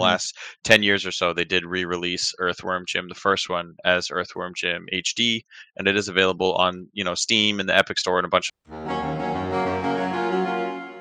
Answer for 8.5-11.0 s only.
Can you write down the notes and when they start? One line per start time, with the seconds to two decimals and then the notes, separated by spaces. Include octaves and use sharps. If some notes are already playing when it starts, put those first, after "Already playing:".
8.68 D#2
8.85 D#3 F#3 A#3 C#4
9.01 D#2
9.17 D#3 F#3 A#3 C#4
9.33 F#2
9.49 C#3 F#3 A#3
9.65 F#2
9.81 C#3 F#3 A#3
9.97 F#3
10.13 A#3 C#4 F4
10.30 F#3
10.45 A#3 C#4 F4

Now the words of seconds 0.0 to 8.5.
last ten years or so they did re-release Earthworm Jim, the first one, as Earthworm Jim HD, and it is available on you know Steam and the Epic Store and a bunch